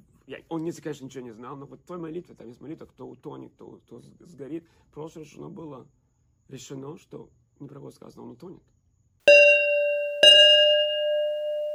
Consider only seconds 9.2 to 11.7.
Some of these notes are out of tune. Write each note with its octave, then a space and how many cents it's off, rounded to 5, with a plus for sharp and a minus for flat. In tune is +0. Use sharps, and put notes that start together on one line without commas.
D5 -10
D5 +35